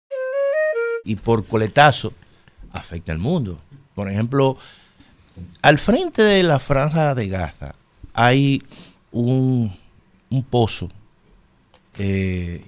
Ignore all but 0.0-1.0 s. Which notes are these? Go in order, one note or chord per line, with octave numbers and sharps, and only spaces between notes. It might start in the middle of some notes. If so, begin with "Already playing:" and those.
C#5
C5
C#5
D#5
A#4